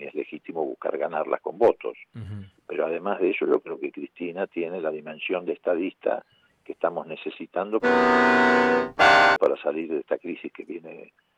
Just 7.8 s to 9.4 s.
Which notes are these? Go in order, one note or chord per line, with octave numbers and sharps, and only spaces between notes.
F#2 C3 E3 B3
E2 C3 D#3 D4 F5 F#5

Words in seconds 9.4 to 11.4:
para salir de esta crisis que viene